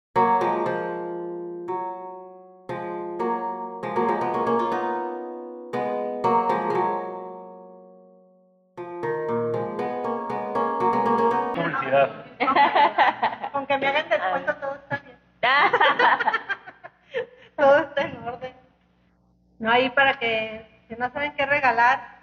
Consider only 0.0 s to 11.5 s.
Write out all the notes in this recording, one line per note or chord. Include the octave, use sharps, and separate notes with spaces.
F#3 A#3
F3 G#3
F3
F#3
F3 G#3
F#3 A#3
F3 G#3
F#3 A#3
F3 G#3
G#3 B3
A#3 C#4
A#3 C#4
C#4 F4
B3 D#4
G#3 B3
F#3 A#3
F3 G#3
F#3 G#3
F3
D#3
A#2
F3 G#3
G#3 B3
A#3 C#4
G#3 B3
A#3 C#4
F#3 A#3
G#3 B3
A#3 C#4
A#3 C#4
B3 D#4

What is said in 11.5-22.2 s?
publicidad. Con que me hagan descuento todo está bien. todo está en orden. No, ahí para que, si no saben qué regalar,